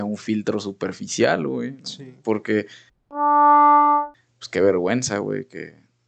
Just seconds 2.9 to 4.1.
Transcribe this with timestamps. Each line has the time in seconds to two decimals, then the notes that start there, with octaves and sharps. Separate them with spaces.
3.13 D4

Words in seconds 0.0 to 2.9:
un filtro superficial, güey. Sí. Porque,